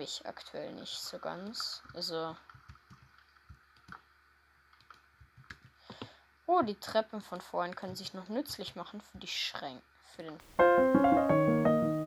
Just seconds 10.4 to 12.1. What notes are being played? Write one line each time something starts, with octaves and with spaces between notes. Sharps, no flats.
F4 C5
C4
C#4
F5
C#4 D#5
D#3 C#5
A#3
A#3 D#5
D#3